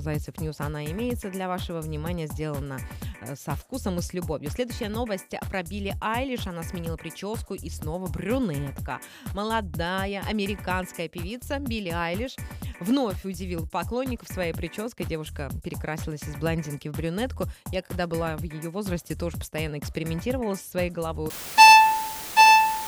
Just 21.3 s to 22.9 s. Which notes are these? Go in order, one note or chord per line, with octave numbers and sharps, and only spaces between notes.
A5
A5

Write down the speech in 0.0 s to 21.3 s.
Зайцев News. Она имеется для вашего внимания, сделана э, со вкусом и с любовью. Следующая новость про Билли Айлиш. Она сменила прическу и снова брюнетка. Молодая американская певица Билли Айлиш вновь удивила поклонников своей прической. Девушка перекрасилась из блондинки в брюнетку. Я, когда была в ее возрасте, тоже постоянно экспериментировала со своей головой.